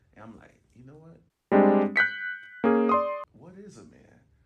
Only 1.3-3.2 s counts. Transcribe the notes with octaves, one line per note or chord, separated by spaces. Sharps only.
G3 G#3 C4 D4 G4
F#6 G6 B6 C#7
A#3 C#4 G#4
D5 C6 D#6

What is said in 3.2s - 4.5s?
What is a man?